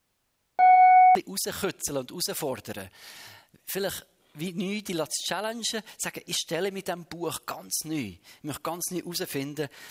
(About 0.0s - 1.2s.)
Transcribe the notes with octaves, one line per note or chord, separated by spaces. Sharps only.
F#5